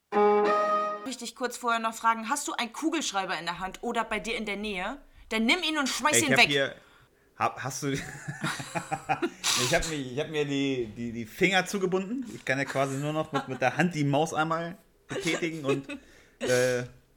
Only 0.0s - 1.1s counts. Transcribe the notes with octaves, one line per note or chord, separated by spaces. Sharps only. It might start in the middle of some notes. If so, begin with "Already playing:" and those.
G#3
D#5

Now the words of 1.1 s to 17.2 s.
ich dich kurz vorher noch fragen, hast du einen Kugelschreiber in der Hand oder bei dir in der Nähe? Dann nimm ihn und schmeiß ich ihn weg. Hier, hab, hast du. ich habe mir, ich hab mir die, die, die Finger zugebunden. Ich kann ja quasi nur noch mit, mit der Hand die Maus einmal betätigen und äh,